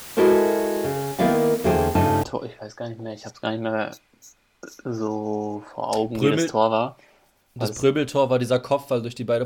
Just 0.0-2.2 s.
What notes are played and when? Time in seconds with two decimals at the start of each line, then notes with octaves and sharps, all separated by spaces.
0.17 G#3 E4 F#4 A4 A#4 C5
0.84 C#3
1.19 D#3 A#3 B3 E4 D5 F5
1.64 E2 D3 A#3 G#4 C5 G5
1.95 G2 C#3 A3 D#4 F4 A5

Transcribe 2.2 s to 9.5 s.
Tor, ich weiß gar nicht mehr, ich habe es gar nicht mehr so vor Augen, Prömel, wie das Tor war. Das Pröbel-Tor war dieser Kopfball durch die Beine